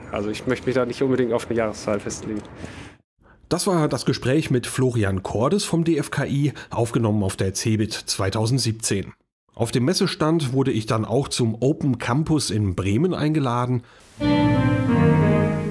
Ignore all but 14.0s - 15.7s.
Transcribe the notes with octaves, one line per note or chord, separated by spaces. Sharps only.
B1 A2 E3 D4
C4
G1 F#2 D#3 A#3
G#3